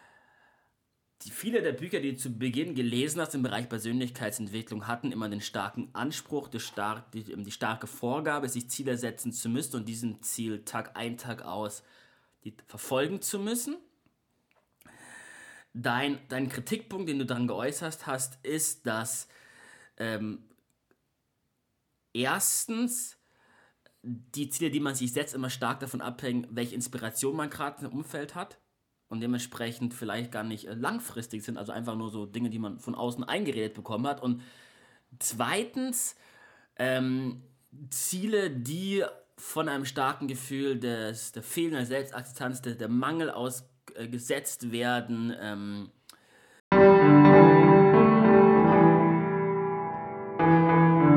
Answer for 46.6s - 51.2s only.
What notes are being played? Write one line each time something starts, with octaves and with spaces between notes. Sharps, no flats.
G3
D3
G3
E3
G3
A3
G3
E3
G3
E3
E3
E3
D3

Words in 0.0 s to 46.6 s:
Die, viele der Bücher, die du zu Beginn gelesen hast im Bereich Persönlichkeitsentwicklung, hatten immer den starken Anspruch, die, stark, die, die starke Vorgabe, sich Ziele setzen zu müssen und diesem Ziel Tag ein, Tag aus verfolgen zu müssen. Dein, dein Kritikpunkt, den du daran geäußert hast, ist, dass ähm, erstens die Ziele, die man sich setzt, immer stark davon abhängen, welche Inspiration man gerade im Umfeld hat und dementsprechend vielleicht gar nicht äh, langfristig sind, also einfach nur so Dinge, die man von außen eingeredet bekommen hat. Und zweitens ähm, Ziele, die von einem starken Gefühl des, der fehlenden Selbstakzeptanz, der, der Mangel ausgesetzt werden, ähm,